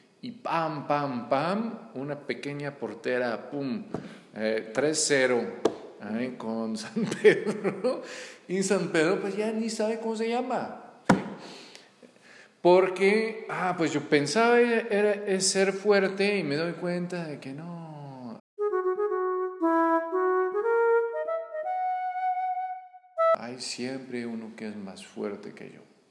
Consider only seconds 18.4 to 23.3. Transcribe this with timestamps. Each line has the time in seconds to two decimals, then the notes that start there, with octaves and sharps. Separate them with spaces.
18.59 G#4
18.71 F#4
18.84 F#4
18.97 G#4
19.10 F#4
19.61 E4
20.12 F#4
20.53 G#4
20.63 A#4
21.13 D#5
21.26 E5
21.52 D#5
21.65 F#5
23.18 E5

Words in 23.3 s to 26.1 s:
hay siempre uno que es más fuerte que yo.